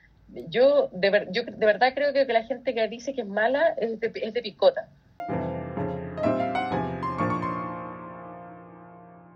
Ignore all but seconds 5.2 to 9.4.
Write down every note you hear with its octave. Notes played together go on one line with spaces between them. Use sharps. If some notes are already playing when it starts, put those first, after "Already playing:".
Already playing: F5
F2 C3 E3 G3
F2 C#3 F3
D#5
A#2 G3 C4 E5
F5
F#5
E2 C3 F3 G#5
C6
A#2 F3 A#3 D4 C#6
C#6
C6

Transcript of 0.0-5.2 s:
yo de, yo de verdad creo que, la gente que dice que es mala es de, es de picota.